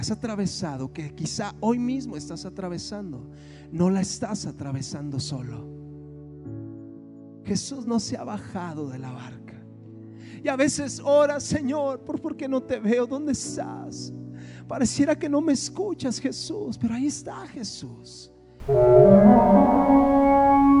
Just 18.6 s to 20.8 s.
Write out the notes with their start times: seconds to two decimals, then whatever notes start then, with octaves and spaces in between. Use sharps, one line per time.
18.68 C#3
18.74 B2
18.94 C#3
19.04 G3
19.15 G#3
19.26 B3
19.36 A#3
19.45 G3
19.56 C#4
19.66 B3
19.77 C#4